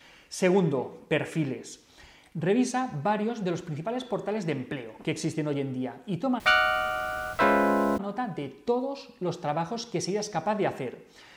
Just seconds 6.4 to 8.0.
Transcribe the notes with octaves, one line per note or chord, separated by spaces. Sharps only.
D#5 F#5 D6 F6 F#6
G#3 C#4 F4 B4 C5 E5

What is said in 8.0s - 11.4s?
nota de todos los trabajos que seas capaz de hacer.